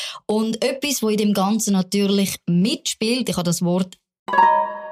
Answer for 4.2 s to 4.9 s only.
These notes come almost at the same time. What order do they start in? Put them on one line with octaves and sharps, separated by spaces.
B5 C#5 A#5 D#5